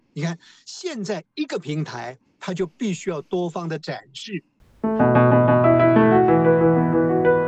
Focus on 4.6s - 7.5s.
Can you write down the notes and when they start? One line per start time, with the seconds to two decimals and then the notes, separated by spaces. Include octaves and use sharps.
4.84 A3
4.99 B2
5.15 B2
5.31 B2
5.48 B2
5.64 E4
5.79 E4
5.96 A3
6.12 F#4
6.28 E3
6.45 B4
6.61 E3
6.76 B3
6.93 E3
7.09 F#4
7.25 B4